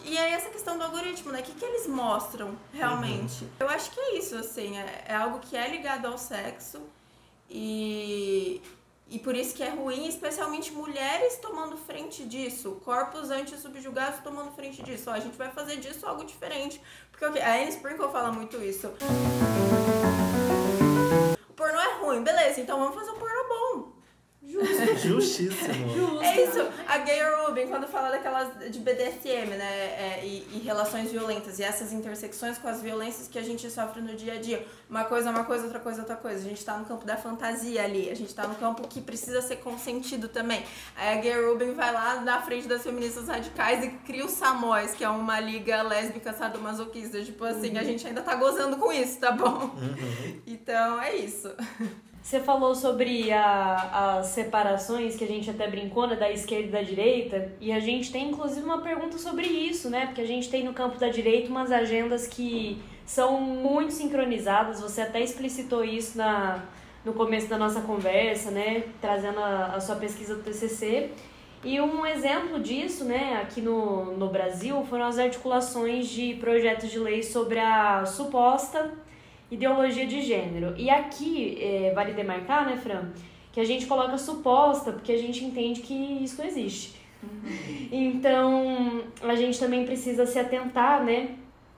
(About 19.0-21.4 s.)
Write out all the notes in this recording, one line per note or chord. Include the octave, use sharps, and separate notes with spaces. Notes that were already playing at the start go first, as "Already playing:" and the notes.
Already playing: C#4
B2
B2
A2
G3
A3
A3
F#2
F#2
B3
F#4
G3
D3
B4
E3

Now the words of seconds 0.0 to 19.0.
E aí essa questão do algoritmo, né? O que, que eles mostram realmente? Uhum. Eu acho que é isso, assim, é, é algo que é ligado ao sexo e, e por isso que é ruim, especialmente mulheres tomando frente disso, corpos anti-subjugados tomando frente disso. Ó, a gente vai fazer disso algo diferente. Porque a Anne Sprinkle fala muito isso.